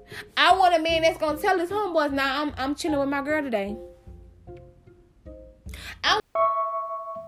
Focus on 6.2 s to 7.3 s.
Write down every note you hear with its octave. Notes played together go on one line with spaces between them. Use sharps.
E5 C#6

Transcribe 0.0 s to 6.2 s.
I want a man that's gonna tell his homeboys, "Nah, I'm I'm chilling with my girl today." I